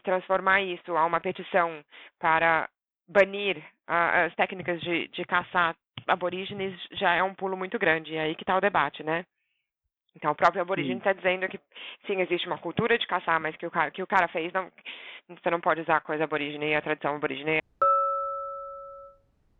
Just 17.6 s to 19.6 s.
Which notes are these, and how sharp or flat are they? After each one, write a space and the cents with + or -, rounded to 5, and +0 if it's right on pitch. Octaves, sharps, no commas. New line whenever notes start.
C#5 +0 E6 +0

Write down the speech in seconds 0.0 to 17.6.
transformar isso a uma petição para banir uh, as técnicas de, de caçar aborígenes já é um pulo muito grande. É aí que está o debate, né? Então, o próprio aborígene está dizendo que sim, existe uma cultura de caçar, mas que o cara, que o cara fez, não, você não pode usar a coisa aborígene e a tradição aborígene